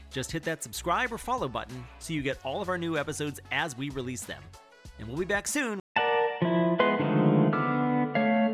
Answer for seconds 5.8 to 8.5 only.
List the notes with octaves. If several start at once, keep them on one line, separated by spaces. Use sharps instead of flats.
A#4 D5 F#5 A5
F3 E4
G#3 B3 B4 C6
D3 D#3 F3 G#3 A3
D3 B3 D6 E6 F6
A3 C#5 F5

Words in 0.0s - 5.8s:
Just hit that subscribe or follow button so you get all of our new episodes as we release them. And we'll be back soon